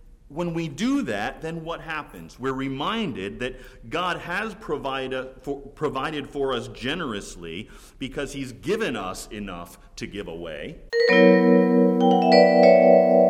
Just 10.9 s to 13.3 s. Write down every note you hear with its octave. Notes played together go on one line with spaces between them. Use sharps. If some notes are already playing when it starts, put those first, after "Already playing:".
A#4
B4
F#3 B3 E4 A#4 C#5
G5
F#5
E5
B4 D5
C#5 E5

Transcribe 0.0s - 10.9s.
when we do that, then what happens? We're reminded that God has provided for, provided for us generously because He's given us enough to give away.